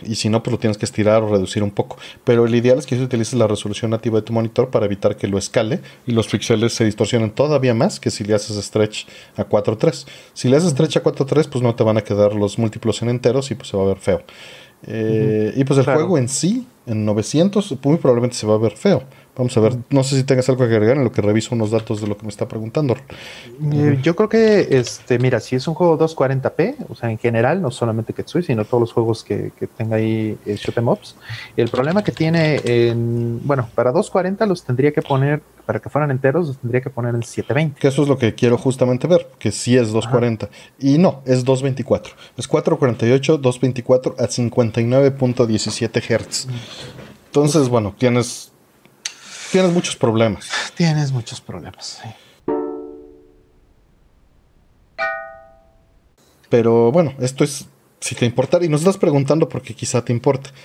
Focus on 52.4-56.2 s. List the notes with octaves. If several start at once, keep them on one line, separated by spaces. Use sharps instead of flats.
D4 F4 F#4 A4 A#5
E5 G5 D#6 F#6 A#6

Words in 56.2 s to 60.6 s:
Pero bueno, esto es si te importa, y nos estás preguntando porque quizá te importa.